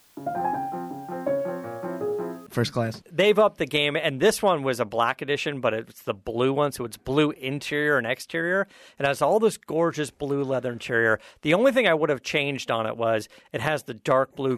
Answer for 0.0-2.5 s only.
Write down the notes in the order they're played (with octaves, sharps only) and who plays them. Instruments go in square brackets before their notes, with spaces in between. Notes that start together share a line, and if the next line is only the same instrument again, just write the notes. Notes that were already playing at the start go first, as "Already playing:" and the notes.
[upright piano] C#3
[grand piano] F5
[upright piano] F3 C4 [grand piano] G5
[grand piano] G#5
[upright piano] C#3 [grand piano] G5
[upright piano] F3 C4
C#3
F3 C4
[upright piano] C#3 [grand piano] C#5
[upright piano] F3 C4
A#2
F3 C4 E4
[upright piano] A#2 [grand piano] G#4
[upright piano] F3 C4 E4